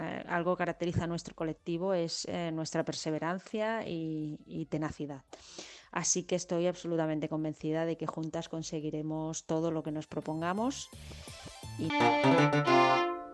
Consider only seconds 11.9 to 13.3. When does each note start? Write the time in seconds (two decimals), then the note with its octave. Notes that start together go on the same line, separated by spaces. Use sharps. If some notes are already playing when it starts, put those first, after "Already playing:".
Already playing: D4
12.00 A#2
12.23 C3
12.31 E3
12.38 D3
12.53 D3
12.67 C3 F4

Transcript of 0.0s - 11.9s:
algo caracteriza a nuestro colectivo es eh, nuestra perseverancia y, y, tenacidad. Así que estoy absolutamente convencida de que juntas conseguiremos todo lo que nos propongamos y